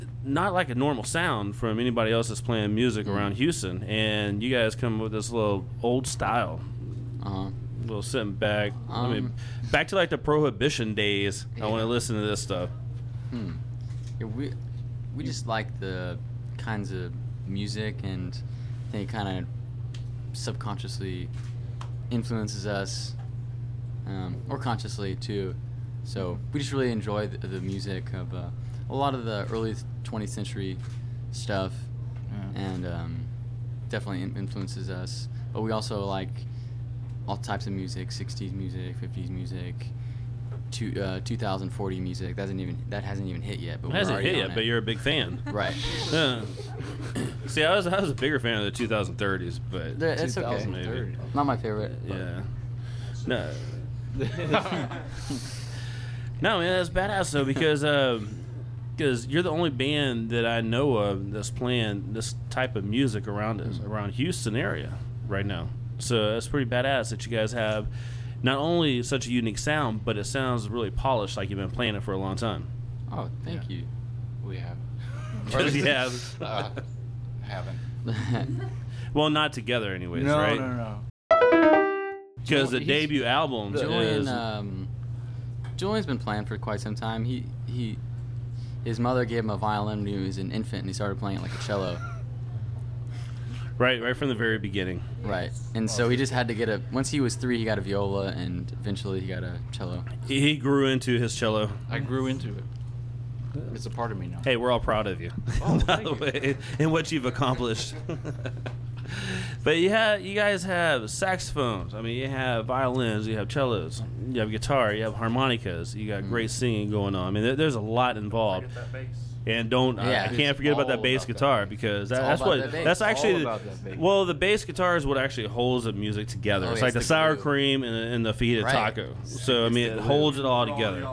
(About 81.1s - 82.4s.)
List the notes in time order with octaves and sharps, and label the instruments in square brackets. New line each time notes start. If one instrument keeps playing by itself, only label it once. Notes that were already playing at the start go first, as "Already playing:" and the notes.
[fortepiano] E5
B4
E4
D#4
G4